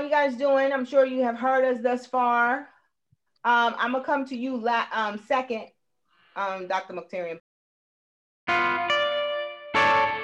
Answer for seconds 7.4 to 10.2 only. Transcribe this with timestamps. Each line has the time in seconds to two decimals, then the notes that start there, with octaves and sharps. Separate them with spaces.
8.48 B3 F4
8.90 D5
9.75 A4 C#5 D5